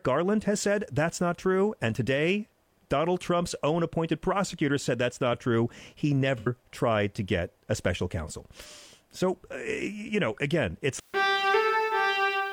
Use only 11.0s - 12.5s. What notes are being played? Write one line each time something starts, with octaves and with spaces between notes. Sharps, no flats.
G4
A4
G4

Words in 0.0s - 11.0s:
Garland has said that's not true. And today, Donald Trump's own appointed prosecutor said that's not true. He never tried to get a special counsel. So, uh, you know, again, it's